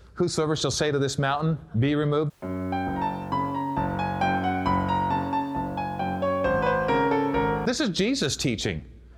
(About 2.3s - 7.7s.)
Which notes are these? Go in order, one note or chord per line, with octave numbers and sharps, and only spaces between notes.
F#2
G5
F#1
A#5
A5
C#3 B5
A#5
F#1 A5
G#5
F#2 G5
F#5
F#1 B5
A#5
C#3 A5
A5
F#1 A5
G#5
F#2 G5
C#5
G#1 C5
B4
C5
C#3 A#4
A4
G#1 A#4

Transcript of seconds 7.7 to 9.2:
This is Jesus teaching.